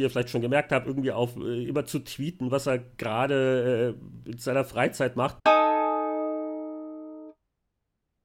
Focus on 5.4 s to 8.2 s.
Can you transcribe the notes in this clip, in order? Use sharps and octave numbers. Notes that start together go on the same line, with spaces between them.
D#4 A4 G#5 D#6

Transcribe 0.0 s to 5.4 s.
wie ihr vielleicht schon gemerkt habt, irgendwie auf äh, immer zu tweeten, was er gerade äh, in seiner Freizeit macht.